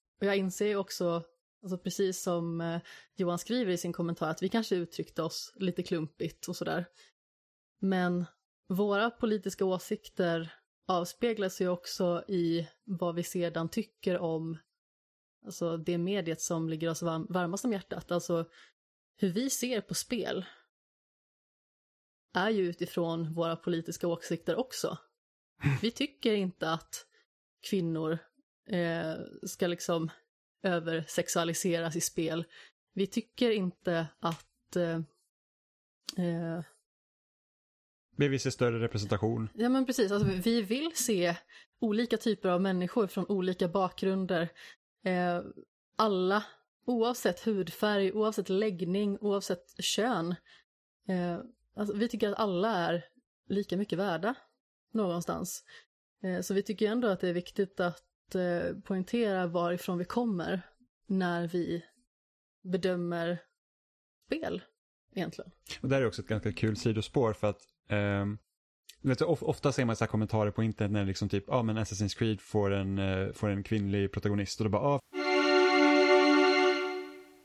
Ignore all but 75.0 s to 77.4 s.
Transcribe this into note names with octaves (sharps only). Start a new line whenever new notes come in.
D4 F#4 F6 C7